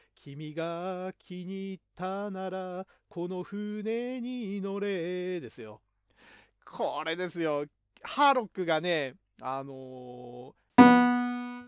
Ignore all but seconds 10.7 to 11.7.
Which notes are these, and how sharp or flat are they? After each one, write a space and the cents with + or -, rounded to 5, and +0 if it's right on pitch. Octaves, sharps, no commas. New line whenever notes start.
B3 -15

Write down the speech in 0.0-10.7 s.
君が気に入ったならこの船に乗れですよ。これですよ。ハーロックがねあのー、